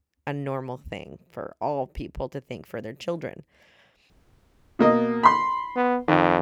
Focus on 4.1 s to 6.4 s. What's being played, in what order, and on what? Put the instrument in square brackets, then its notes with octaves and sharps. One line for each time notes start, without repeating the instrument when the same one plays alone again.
[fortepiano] B2 A#3 D#5
B5 C6
[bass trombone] B3
[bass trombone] F2 [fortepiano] D#3